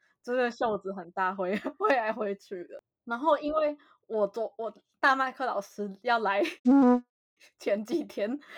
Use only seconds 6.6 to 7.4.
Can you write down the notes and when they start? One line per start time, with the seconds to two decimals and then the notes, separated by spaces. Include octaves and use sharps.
6.65 B3
6.71 C#4
6.82 B3